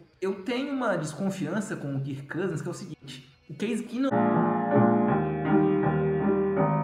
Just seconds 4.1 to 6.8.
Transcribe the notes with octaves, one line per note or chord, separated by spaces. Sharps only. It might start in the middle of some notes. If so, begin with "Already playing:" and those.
Already playing: A#1 A#2 G#3 D4
A#1
A#2 G#3 D4
D#2
D#3 G3
D#2
D#3 G3
G#1